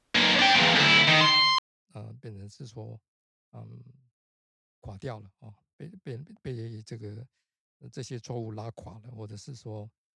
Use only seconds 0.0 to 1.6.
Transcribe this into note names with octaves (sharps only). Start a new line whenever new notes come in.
B1 A#3
D4 G5
E2 A#2
D2 E4
D#3
C6